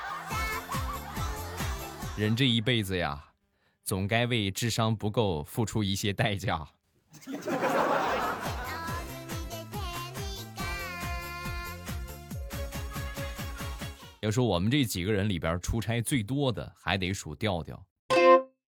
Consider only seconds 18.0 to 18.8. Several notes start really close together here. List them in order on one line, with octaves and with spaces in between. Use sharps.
C5 C4 F4